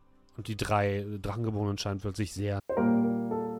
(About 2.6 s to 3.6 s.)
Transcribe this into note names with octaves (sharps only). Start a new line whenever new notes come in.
C5
A#2 G3 A#3 A#4
A#4
A4